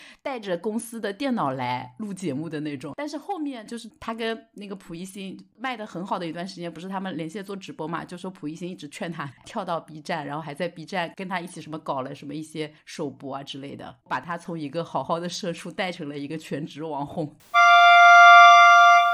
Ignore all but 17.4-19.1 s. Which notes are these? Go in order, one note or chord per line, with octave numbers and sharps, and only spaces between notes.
F5 D6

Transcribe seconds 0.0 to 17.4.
带着公司的电脑来录节目的那种。但是后面就是他跟那个蒲熠星卖的很好的一段时间，不是他。他们连线做直播嘛，就说蒲熠星一直劝他 跳到 B 站，然后还在 B 站跟他一起什么搞了什么一些首播啊之类的，把他从一个好好的社畜带成了一个全职网红。